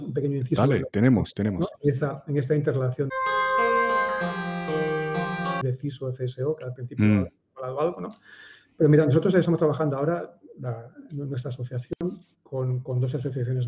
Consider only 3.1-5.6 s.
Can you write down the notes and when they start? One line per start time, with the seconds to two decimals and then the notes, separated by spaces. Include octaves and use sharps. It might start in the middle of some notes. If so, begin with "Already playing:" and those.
Already playing: C5
3.26 G#4
3.58 A#3
3.89 G#3
4.09 G#4
4.20 F3 G4
4.68 D#3
5.15 F3
5.45 C#4